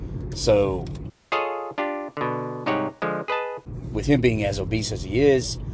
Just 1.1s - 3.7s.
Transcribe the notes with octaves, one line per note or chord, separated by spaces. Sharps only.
F4 G#4 A4 C#5 D#5 F5
D4 F4 G4
B2 D3
C2 G#2 D#4 G4 C#5 F#5
D3 F3 G#3
G#4 B4 D#5 A5